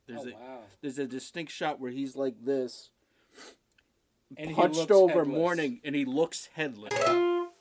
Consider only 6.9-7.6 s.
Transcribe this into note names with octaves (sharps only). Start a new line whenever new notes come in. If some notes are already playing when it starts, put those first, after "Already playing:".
G#4
C#5
E5
F4